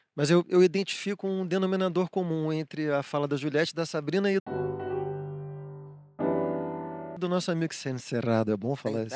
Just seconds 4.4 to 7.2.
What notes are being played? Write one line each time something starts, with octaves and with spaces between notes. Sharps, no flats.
G1 G2 D3 G3 B3 F#4
F#4
G4
F#2 E3 G3 B3 D4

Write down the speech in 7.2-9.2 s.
do nosso amigo Sênio Cerrado. É bom falar isso?